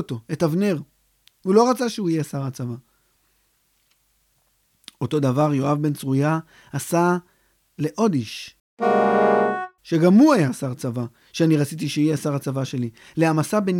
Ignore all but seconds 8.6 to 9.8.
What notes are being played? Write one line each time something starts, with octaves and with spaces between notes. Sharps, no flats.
C#2 G3 G#3 A#3 F#4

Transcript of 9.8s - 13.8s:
שגם הוא היה שר צבא, שאני רציתי שיהיה שר הצבא שלי, לעמסה בן